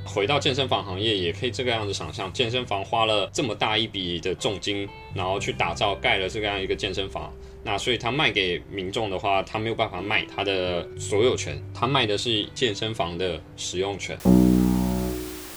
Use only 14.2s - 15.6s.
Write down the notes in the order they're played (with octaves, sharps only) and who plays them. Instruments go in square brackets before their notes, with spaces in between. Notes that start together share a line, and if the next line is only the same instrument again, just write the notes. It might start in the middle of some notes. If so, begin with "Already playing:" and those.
[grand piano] B1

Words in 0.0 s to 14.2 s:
回到健身房行业，也可以这个样子想象，健身房花了这么大一笔的重金，然后去打造盖了这个样一个健身房。那所以他卖给民众的话，他没有办法卖他的所有权，他卖的是健身房的使用权。